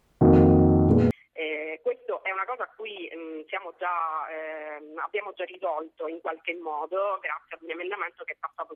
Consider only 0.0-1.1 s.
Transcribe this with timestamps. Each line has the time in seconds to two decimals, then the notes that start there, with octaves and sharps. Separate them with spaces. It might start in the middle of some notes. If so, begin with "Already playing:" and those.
0.21 F2 D#3 A#3 D#4 F#4
0.88 A#2 G#3 B3